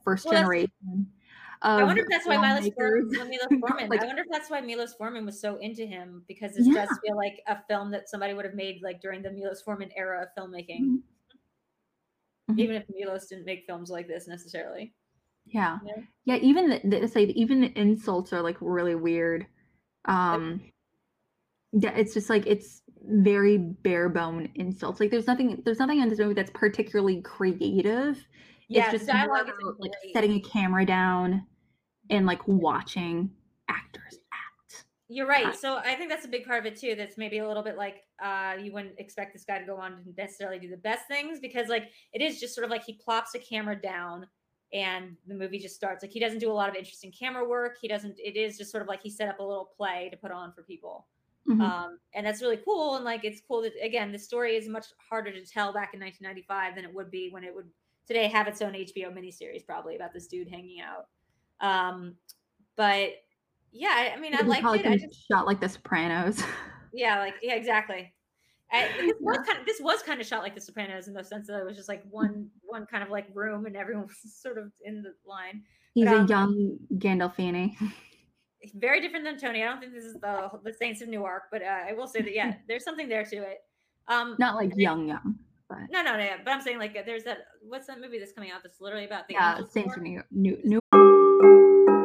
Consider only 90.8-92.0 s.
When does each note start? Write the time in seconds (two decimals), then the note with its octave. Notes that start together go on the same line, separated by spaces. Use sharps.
90.93 D4 G4 A#4 D6
91.40 D4 G4 A#4
91.87 D4 F4 A#4